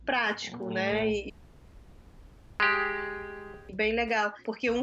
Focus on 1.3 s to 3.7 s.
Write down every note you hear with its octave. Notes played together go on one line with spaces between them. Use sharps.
G#3 G4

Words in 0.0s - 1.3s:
prático, uhum. né? E,